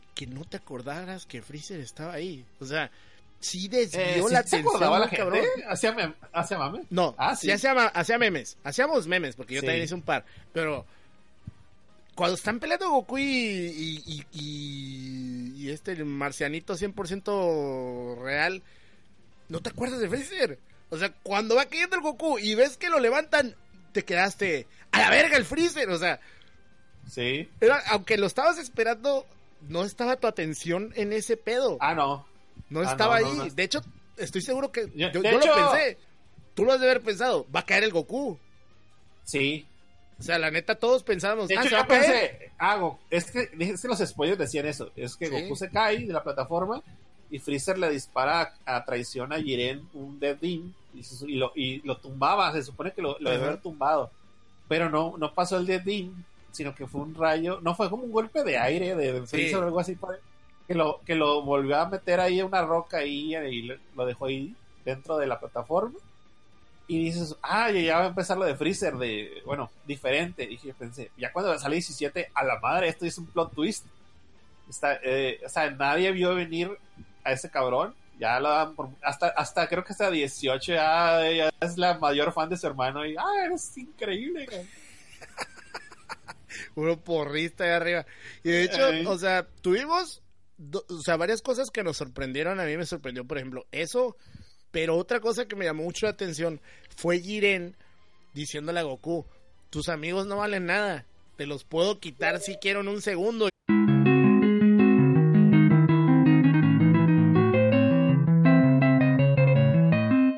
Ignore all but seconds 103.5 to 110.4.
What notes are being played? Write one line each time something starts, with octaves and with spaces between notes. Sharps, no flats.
G#3 E4
C#3 E4
C4 F#4
G#3
G#3 G#4
G#3
C4 F#4
C#3
D#3
G#3
D#3 D#4
D#3 E4
D#3 E4
C4
D#3 D#4
D#3 C#4
D#4
A2 C#4
E3 D#4
E3 E4
D#4
A2
A2 F#4
A2 C5
C4 C#5
E3
C#3
E3
C4 E5
C#3
C4 E5
C#3 D#5
C#3 C#5
C#3 C5
C5
A2 C#5
E3
A2 D#5
C4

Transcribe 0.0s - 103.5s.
que no te acordaras que Freezer estaba ahí. O sea, sí desvió Eh, ¿sí la se atención. acordaba la muy gente? ¿Hacía, mem- hacía mame? No, Ah, sí, sí. hacía, memes. Hacíamos memes, porque yo Sí. también hice un par. Pero cuando están peleando Goku y, y, y, y- este marcianito 100% real, no te acuerdas de Freezer. O sea, cuando va cayendo el Goku y ves que lo levantan, te quedaste a la verga el Freezer. O sea, Sí. era, aunque lo estabas esperando, no estaba tu atención en ese pedo. Ah, no. No Ah, estaba no, ahí. no. De hecho, estoy seguro que Yo- yo, de yo hecho- lo pensé. Tú lo has de haber pensado. Va a caer el Goku. Sí. O sea, la neta, todos pensábamos. De ah, hecho, va yo pensé, hago, es que, es que los spoilers decían eso, es que Sí. Goku se cae de la plataforma y Freezer le dispara a, a traición a Jiren un Dead Beam y, lo, y lo tumbaba, se supone que lo, lo debe haber tumbado, pero no, no pasó el Dead Beam, sino que fue un rayo, no fue como un golpe de aire de, de Sí. Freezer o algo así, que lo, que lo volvió a meter ahí en una roca ahí y le- lo dejó ahí dentro de la plataforma. Y dices, ah, ya va a empezar lo de Freezer, de, bueno, diferente. Y dije, pensé, ya cuando sale 17, a la madre, esto es un plot twist. Está, eh, o sea, nadie vio venir a ese cabrón. Ya lo dan por, hasta, hasta creo que hasta 18 ya, ya es la mayor fan de su hermano. Y, ah, eres increíble, güey". Puro porrista ahí arriba. Y de hecho, o sea, tuvimos o sea, varias cosas que nos sorprendieron. A mí me sorprendió, por ejemplo, eso. Pero otra cosa que me llamó mucho la atención fue Jiren diciéndole a Goku: Tus amigos no valen nada. Te los puedo quitar si quiero en un segundo.